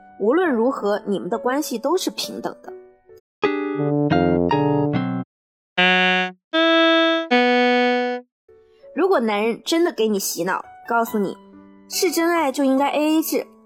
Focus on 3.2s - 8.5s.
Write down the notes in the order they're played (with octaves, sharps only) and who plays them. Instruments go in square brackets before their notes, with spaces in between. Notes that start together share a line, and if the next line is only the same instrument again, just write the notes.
[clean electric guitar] D4 G4 G#4
[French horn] D3
[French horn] F2 [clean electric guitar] D#3 D#4 F5
[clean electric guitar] B1 G#4 A#5 [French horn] D3
[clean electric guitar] B2 F#3 C4
[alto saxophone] F#3
E4
B3